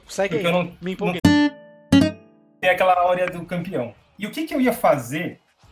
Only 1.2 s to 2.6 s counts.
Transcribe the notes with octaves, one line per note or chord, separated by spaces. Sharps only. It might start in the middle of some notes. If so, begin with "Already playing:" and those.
D4
C#4
D#4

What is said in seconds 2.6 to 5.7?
tem aquela áurea do campeão. E o que, que eu ia fazer